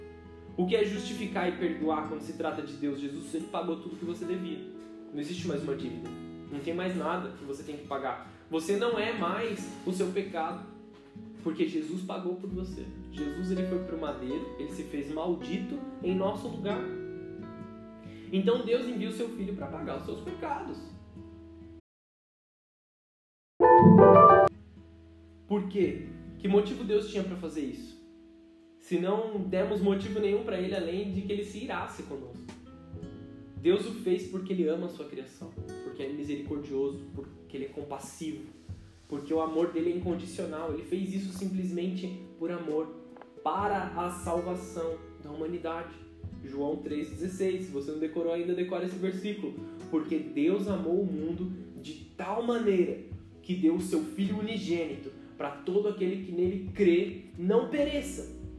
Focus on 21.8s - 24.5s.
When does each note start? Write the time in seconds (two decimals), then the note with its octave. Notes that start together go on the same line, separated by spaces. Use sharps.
23.60 F4 A4 B4 A5
23.81 G#2 E3 F#3 A3
23.98 G4 A4 B4 D5
24.15 D5 E5 D6
24.29 F#4 D5 G5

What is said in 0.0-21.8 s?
O que é justificar e perdoar quando se trata de Deus? Jesus ele pagou tudo que você devia. Não existe mais uma dívida. Não tem mais nada que você tem que pagar. Você não é mais o seu pecado. Porque Jesus pagou por você. Jesus ele foi para o madeiro, ele se fez maldito em nosso lugar. Então Deus envia o seu filho para pagar os seus pecados.